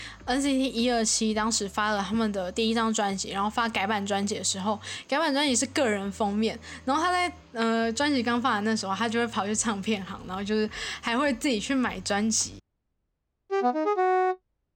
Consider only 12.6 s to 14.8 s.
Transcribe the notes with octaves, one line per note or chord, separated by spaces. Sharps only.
G4
B3
D#4
G#4
F#4